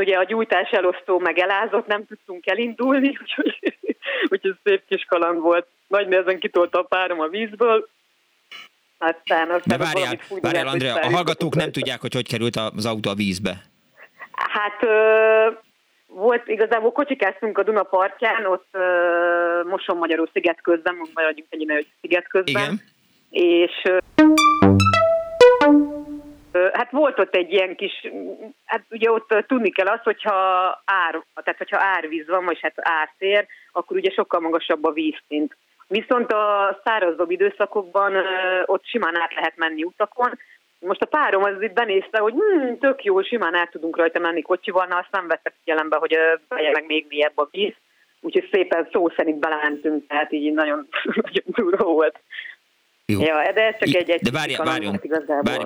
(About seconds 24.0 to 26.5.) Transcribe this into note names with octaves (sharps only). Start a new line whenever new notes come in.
D#4
D6
G2
E6
E5
B4
D4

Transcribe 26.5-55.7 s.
hát volt ott egy ilyen kis, hát ugye ott tudni kell azt, hogyha ár, tehát hogyha árvíz van, vagy hát ártér, akkor ugye sokkal magasabb a vízszint. Viszont a szárazabb időszakokban ott simán át lehet menni utakon, Most a párom az itt benézte, hogy hm, tök jó, simán el tudunk rajta menni kocsival, na azt nem vettek figyelembe, hogy meg még mélyebb a víz. Úgyhogy szépen szó szerint belementünk, tehát így nagyon, nagyon durva volt. Jó. Ja, de ez csak egy, egy De várja, várjon, várj,